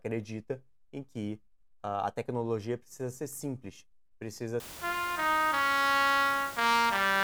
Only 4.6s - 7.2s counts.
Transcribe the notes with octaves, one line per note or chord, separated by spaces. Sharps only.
F4
D#4
C#4
A#3
G3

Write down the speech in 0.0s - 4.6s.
acredita em que a tecnologia precisa ser simples, precisa